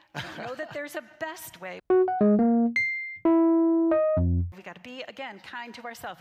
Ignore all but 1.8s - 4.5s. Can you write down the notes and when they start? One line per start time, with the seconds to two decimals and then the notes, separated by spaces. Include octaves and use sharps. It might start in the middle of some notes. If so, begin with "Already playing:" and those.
1.90 F#4
2.08 F#5
2.21 G#3
2.39 A#3
2.76 C7
3.25 E4
3.91 D#5
4.17 F2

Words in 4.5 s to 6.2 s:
We got to be, again, kind to ourselves.